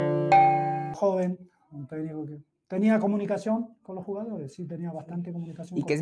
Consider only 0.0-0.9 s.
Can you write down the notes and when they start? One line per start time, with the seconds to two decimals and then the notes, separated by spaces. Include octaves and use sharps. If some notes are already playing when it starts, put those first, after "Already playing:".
Already playing: D3 F3
0.32 G5